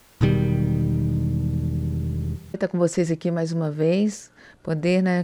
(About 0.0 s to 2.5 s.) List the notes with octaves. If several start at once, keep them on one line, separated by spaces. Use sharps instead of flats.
E1 B2 D#3 G3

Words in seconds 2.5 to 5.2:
estar com vocês aqui mais uma vez, poder né,